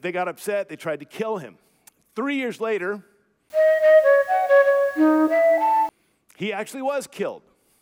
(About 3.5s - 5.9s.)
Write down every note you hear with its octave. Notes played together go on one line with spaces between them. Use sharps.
D#5
D#5
C#5
F#5
C#5
C#5
D#4
E5
A5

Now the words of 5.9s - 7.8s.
he actually was killed.